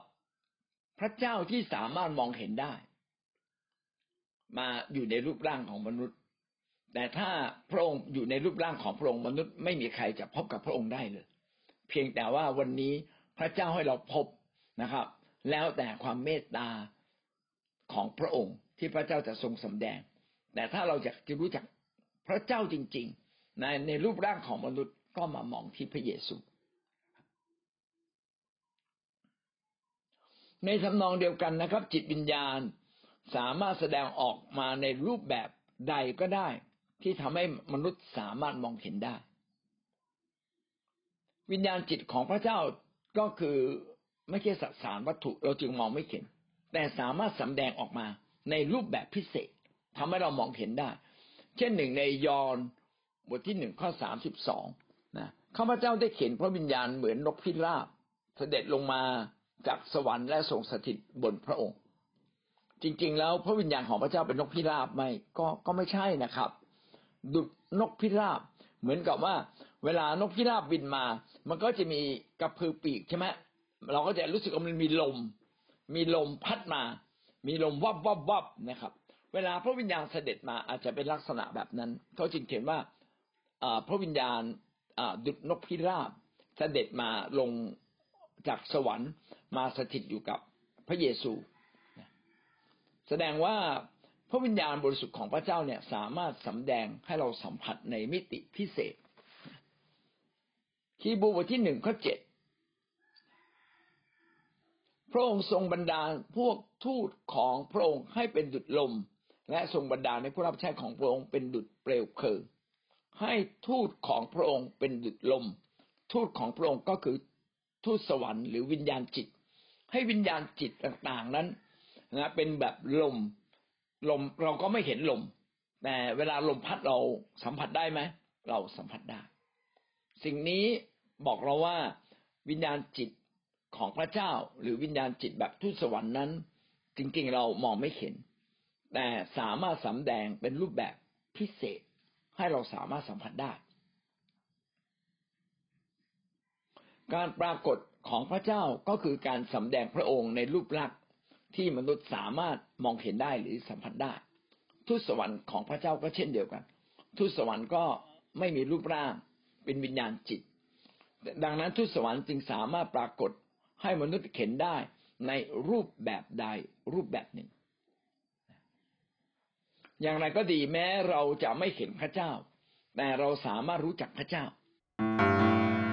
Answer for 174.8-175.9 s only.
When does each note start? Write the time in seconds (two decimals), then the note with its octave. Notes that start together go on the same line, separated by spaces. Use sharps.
174.99 A2
175.19 G2
175.39 A2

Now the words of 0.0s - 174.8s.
พระเจ้าที่สามารถมองเห็นได้มาอยู่ในรูปร่างของมนุษย์แต่ถ้าพระองค์อยู่ในรูปร่างของพระองค์มนุษย์ไม่มีใครจะพบกับพระองค์ได้เลยเพียงแต่ว่าวันนี้พระเจ้าให้เราพบนะครับแล้วแต่ความเมตตาของพระองค์ที่พระเจ้าจะทรงสำแดงแต่ถ้าเราอยากจะรู้จักพระเจ้าจริง ๆ ในในรูปร่างของมนุษย์ก็มามองที่พระเยซูในทำนองเดียวกันนะครับ จิตวิญญาณสามารถแสดงออกมาในรูปแบบใดก็ได้ที่ทำให้มนุษย์สามารถมองเห็นได้วิญญาณจิตของพระเจ้าก็คือไม่ใช่สสารวัตถุเราจึงมองไม่เห็นแต่สามารถสำแดงออกมาในรูปแบบพิเศษทำให้เรามองเห็นได้เช่นหนึ่งในยอห์นบทที่หนึ่งข้อสามสิบสองนะข้าพเจ้าได้เห็นพระวิญญาณเหมือนนกพิราบเสด็จลงมาจากสวรรค์และทรงสถิตบนพระองค์จริง ๆ แล้วพระวิญญาณของพระเจ้าเป็นนกพิราบไหมก็ก็ไม่ใช่นะครับดุจนกพิราบเหมือนกับว่าเวลานกพิราบบินมามันก็จะมีกระพือปีกใช่ไหมเราก็จะรู้สึกว่ามันมีลมมีลมพัดมามีลมวับวับวับนะครับเวลาพระวิญญาณเสด็จมาอาจจะเป็นลักษณะแบบนั้น เขาจึงเขียนว่าพระวิญญาณดุจนกพิราบเสด็จมาลงจากสวรรค์มาสถิตอยู่กับพระเยซูแสดงว่าพระวิญญาณบริสุทธิ์ของพระเจ้าเนี่ยสามารถสำแดงให้เราสัมผัสในมิติพิเศษคีบูบทที่หนึ่งข้อเจ็ดพระองค์ทรงบันดาพวกทูตของพระองค์ให้เป็นดุจลมและทรงบันดาในผู้รับใช้ของพระองค์เป็นดุจเปลวเพลิงให้ทูตของพระองค์เป็นดุจลมทูตของพระองค์ก็คือทูตสวรรค์หรือวิญญาณจิตให้วิญญาณจิตต่างๆนั้นนะเป็นแบบลมลมเราก็ไม่เห็นลมแต่เวลาลมพัดเราสัมผัสได้ไหมเราสัมผัสได้สิ่งนี้บอกเราว่าวิญญาณจิตของพระเจ้า หรือวิญญาณจิตแบบทูตสวรรค์นั้นจริงๆเรามองไม่เห็นแต่สามารถสำแดงเป็นรูปแบบพิเศษให้เราสามารถสัมผัสได้การปรากฏของพระเจ้าก็คือการสำแดงพระองค์ในรูปลักษณ์ที่มนุษย์สามารถมองเห็นได้หรือสัมผัสได้ทูตสวรรค์ของพระเจ้าก็เช่นเดียวกันทูตสวรรค์ก็ไม่มีรูปร่างเป็นวิญญาณจิตดังนั้นทูตสวรรค์จึงสามารถปรากฏให้มนุษย์เห็นได้ในรูปแบบใดรูปแบบหนึ่งอย่างไรก็ดีแม้เราจะไม่เห็นพระเจ้าแต่เราสามารถรู้จักพระเจ้า